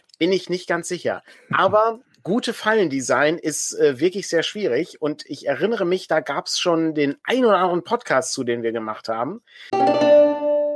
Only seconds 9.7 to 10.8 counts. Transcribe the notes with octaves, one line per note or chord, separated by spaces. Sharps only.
G4
C#4
D4
D5
D4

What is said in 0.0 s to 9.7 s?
bin ich nicht ganz sicher. Aber gute Fallendesign ist äh, wirklich sehr schwierig. Und ich erinnere mich, da gab es schon den ein oder anderen Podcast zu, den wir gemacht haben.